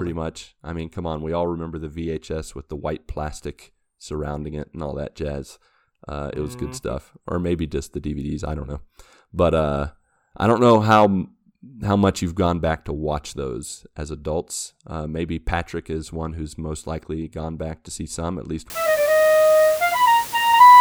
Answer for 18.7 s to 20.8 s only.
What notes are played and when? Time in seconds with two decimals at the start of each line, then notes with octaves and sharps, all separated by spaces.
18.75 E5
18.86 D#5
18.97 D5
19.08 D#5
19.81 F5
19.94 B5
20.07 A#5
20.34 A#5
20.53 A#5
20.60 B5